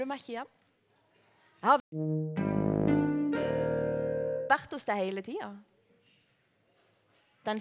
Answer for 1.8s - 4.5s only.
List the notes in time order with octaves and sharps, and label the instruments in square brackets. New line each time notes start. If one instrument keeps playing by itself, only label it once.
[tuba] D#3
[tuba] G#1 [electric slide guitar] G3
[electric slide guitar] D4
[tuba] D#1 [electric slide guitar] A#4 C5 D5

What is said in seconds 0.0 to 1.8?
du meg ikke igjen?' Jeg har